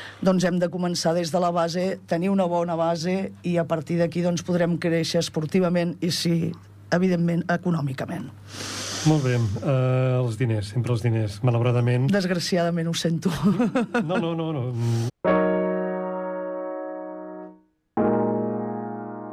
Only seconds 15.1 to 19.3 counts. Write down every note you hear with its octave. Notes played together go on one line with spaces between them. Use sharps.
F#3 D#4 F#4 A#4 C#5
A#2 G#3 D#4 F#4 A#4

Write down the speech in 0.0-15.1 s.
doncs hem de començar des de la base, tenir una bona base i a partir d'aquí doncs podrem créixer esportivament i si evidentment, econòmicament. Molt bé, uh, els diners, sempre els diners, malauradament... Desgraciadament ho sento. No, no, no, no,